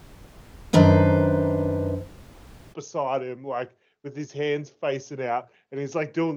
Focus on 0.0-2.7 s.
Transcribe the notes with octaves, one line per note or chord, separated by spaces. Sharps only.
F#2 D#3 D4 B4 C5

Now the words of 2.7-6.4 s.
beside him, like with his hands facing out, and he's like doing